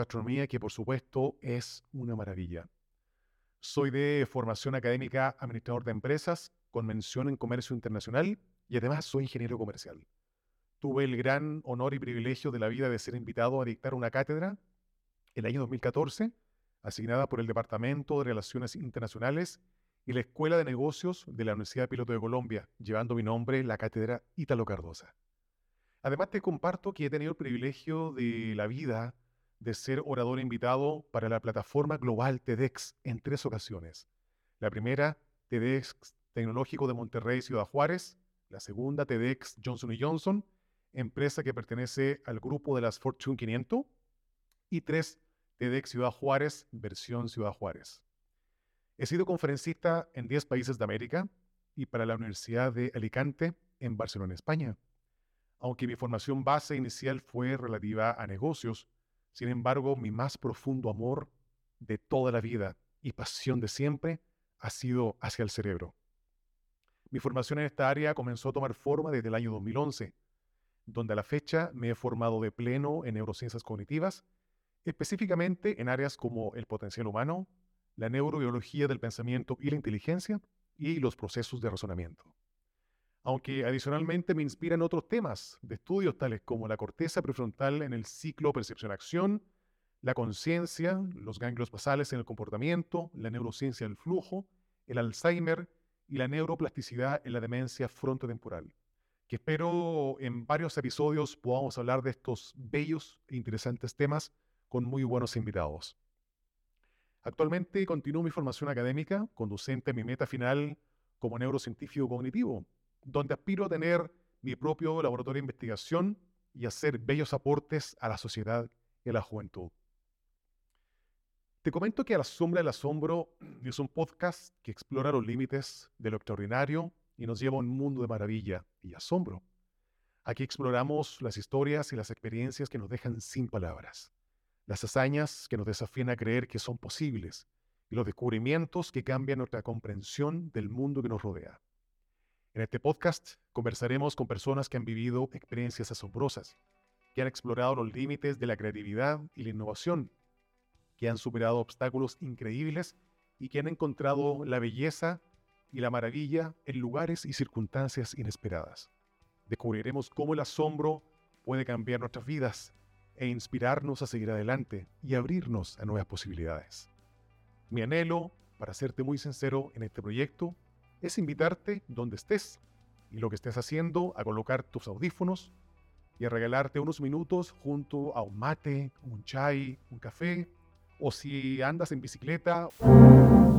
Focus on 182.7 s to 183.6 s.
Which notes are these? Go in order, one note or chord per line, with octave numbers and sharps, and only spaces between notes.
D2 C3 G3 A#3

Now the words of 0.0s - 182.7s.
gastronomía, que por supuesto es una maravilla? Soy de formación académica administrador de empresas con mención en comercio internacional y además soy ingeniero comercial. Tuve el gran honor y privilegio de la vida de ser invitado a dictar una cátedra el año 2014, asignada por el Departamento de Relaciones Internacionales y la Escuela de Negocios de la Universidad Piloto de Colombia, llevando mi nombre, la cátedra Ítalo Cardosa. Además, te comparto que he tenido el privilegio de la vida de ser orador invitado para la plataforma global TEDx en tres ocasiones. La primera, TEDx Tecnológico de Monterrey, Ciudad Juárez. La segunda, TEDx Johnson Johnson, empresa que pertenece al grupo de las Fortune 500. Y tres, TEDx Ciudad Juárez, versión Ciudad Juárez. He sido conferencista en 10 países de América y para la Universidad de Alicante en Barcelona, España. Aunque mi formación base inicial fue relativa a negocios, sin embargo, mi más profundo amor de toda la vida y pasión de siempre ha sido hacia el cerebro. Mi formación en esta área comenzó a tomar forma desde el año 2011, donde a la fecha me he formado de pleno en neurociencias cognitivas, específicamente en áreas como el potencial humano, la neurobiología del pensamiento y la inteligencia, y los procesos de razonamiento aunque adicionalmente me inspiran otros temas de estudios tales como la corteza prefrontal en el ciclo percepción-acción, la conciencia, los ganglios basales en el comportamiento, la neurociencia del flujo, el Alzheimer y la neuroplasticidad en la demencia frontotemporal, que espero en varios episodios podamos hablar de estos bellos e interesantes temas con muy buenos invitados. Actualmente continúo mi formación académica, conducente a mi meta final como neurocientífico cognitivo, donde aspiro a tener mi propio laboratorio de investigación y hacer bellos aportes a la sociedad y a la juventud. Te comento que A la Sombra del Asombro es un podcast que explora los límites de lo extraordinario y nos lleva a un mundo de maravilla y asombro. Aquí exploramos las historias y las experiencias que nos dejan sin palabras, las hazañas que nos desafían a creer que son posibles y los descubrimientos que cambian nuestra comprensión del mundo que nos rodea. En este podcast conversaremos con personas que han vivido experiencias asombrosas, que han explorado los límites de la creatividad y la innovación, que han superado obstáculos increíbles y que han encontrado la belleza y la maravilla en lugares y circunstancias inesperadas. Descubriremos cómo el asombro puede cambiar nuestras vidas e inspirarnos a seguir adelante y abrirnos a nuevas posibilidades. Mi anhelo, para serte muy sincero en este proyecto, es invitarte donde estés y lo que estés haciendo a colocar tus audífonos y a regalarte unos minutos junto a un mate, un chai, un café, o si andas en bicicleta